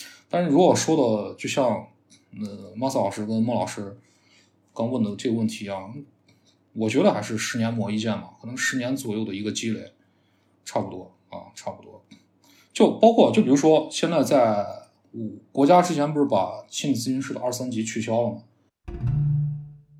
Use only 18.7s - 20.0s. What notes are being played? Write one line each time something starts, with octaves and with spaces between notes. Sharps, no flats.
F4
A#3
B2
D3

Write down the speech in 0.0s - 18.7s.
但是如果说的就像呃马斯老师跟孟老师刚问的这个问题一样，我觉得还是十年磨一剑嘛，可能十年左右的一个积累，差不多啊，差不多。就包括就比如说现在在五国家之前不是把心理咨询师的二三级取消了吗？